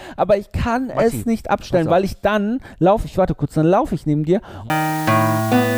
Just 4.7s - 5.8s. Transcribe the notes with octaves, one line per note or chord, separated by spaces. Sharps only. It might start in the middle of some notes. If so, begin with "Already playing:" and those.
Already playing: D#3
A2
B3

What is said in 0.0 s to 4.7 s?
Aber ich kann Matti, es nicht abstellen, weil ich dann laufe, ich warte kurz, dann laufe ich neben dir Mhm.